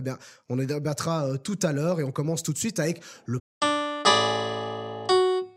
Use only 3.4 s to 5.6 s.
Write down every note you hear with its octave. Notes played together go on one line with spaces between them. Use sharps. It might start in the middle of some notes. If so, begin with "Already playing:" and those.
D4
A1 G#4 D5 B5
F#4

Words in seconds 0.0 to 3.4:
Eh bien, on en débattra euh, tout à l'heure et on commence tout de suite avec le